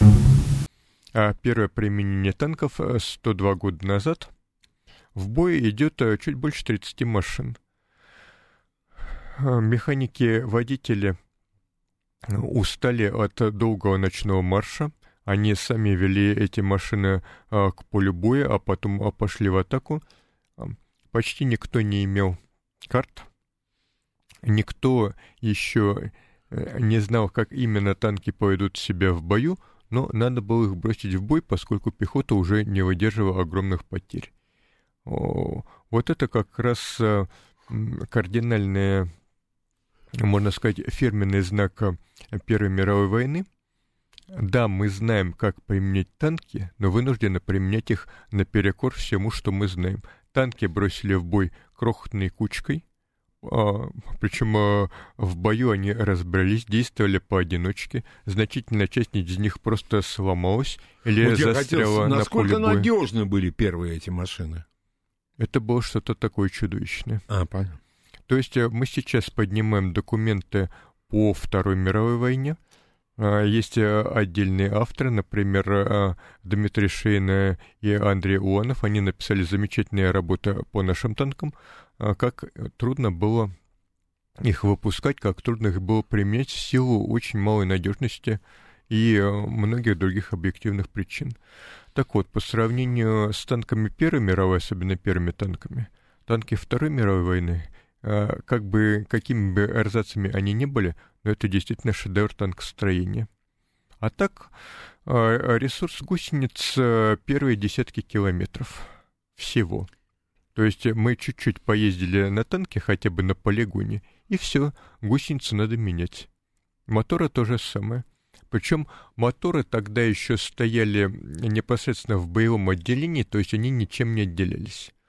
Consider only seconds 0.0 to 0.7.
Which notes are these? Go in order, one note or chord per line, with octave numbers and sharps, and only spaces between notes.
G#2
A#2
C3
D3
D#3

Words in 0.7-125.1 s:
а, первое применение танков 102 э, года назад в бой идет э, чуть больше 30 машин. А, механики-водители э, устали от долгого ночного марша. Они сами вели эти машины к полю боя, а потом пошли в атаку. Почти никто не имел карт Никто еще э, не знал, как именно танки поведут себя в бою, но надо было их бросить в бой, поскольку пехота уже не выдерживала огромных потерь. О, вот это как раз э, кардинальное, можно сказать, фирменный знак э, Первой мировой войны. Да, мы знаем, как применять танки, но вынуждены применять их наперекор всему, что мы знаем. Танки бросили в бой крохотной кучкой– а, причем а, в бою они разбрались, действовали поодиночке. Значительная часть из них просто сломалась или вот застряла хотел, на поле боя. надежны были первые эти машины? Это было что-то такое чудовищное. А, понятно. То есть э, мы сейчас поднимаем документы по Второй мировой войне, а, есть э, отдельные авторы, например, э, Дмитрий Шейна и Андрей Уанов. Они написали замечательные работы по нашим танкам. А, как трудно было их выпускать, как трудно их было применять в силу очень малой надежности и многих других объективных причин. Так вот, по сравнению с танками Первой мировой, особенно первыми танками, танки Второй мировой войны— как бы, какими бы эрзацами они ни были, но это действительно шедевр танкостроения. А так, а, ресурс гусениц а, первые десятки километров всего. То есть мы чуть-чуть поездили на танке, хотя бы на полигоне, и все, гусеницы надо менять. Моторы то же самое. Причем моторы тогда еще стояли непосредственно в боевом отделении, то есть они ничем не отделялись.